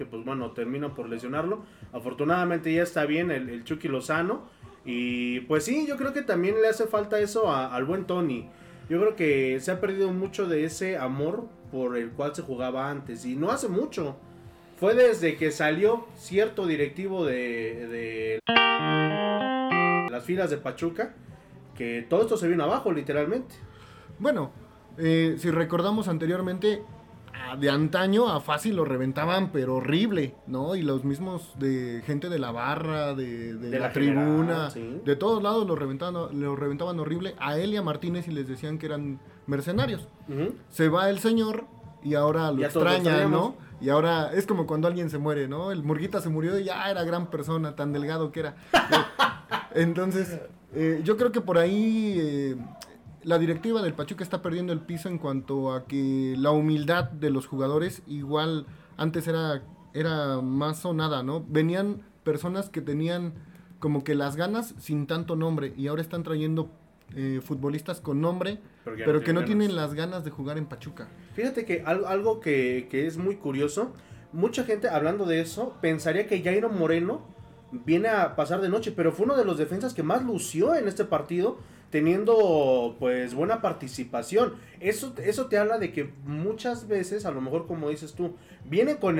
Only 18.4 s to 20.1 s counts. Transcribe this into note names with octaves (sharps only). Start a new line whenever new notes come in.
A#3
G4 A#4
D#3
G#3
C4
F3 G4